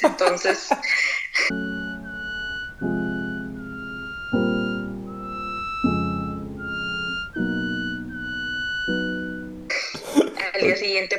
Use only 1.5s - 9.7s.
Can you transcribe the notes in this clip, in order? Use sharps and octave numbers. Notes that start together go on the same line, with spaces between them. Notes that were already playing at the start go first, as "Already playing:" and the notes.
Already playing: F#3 A3 C#4 F#6
F#6
C3 F3 G#3 F#6
F6
A#2 G3 C4 F4 A#4
E6
F2 C#3 F3 G#3
F6
B2 F#3 A#3 D#4 F#6
F#6
F#3 B3 D#4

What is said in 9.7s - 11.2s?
al día siguiente